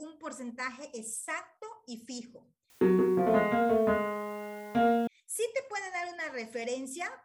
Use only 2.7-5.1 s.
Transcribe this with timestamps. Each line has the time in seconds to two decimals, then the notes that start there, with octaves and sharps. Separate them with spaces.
2.81 F#3
2.99 F#3
3.17 F3
3.26 A3
3.34 G#3
3.51 A#3
3.69 A3
3.87 G#3
4.75 A#3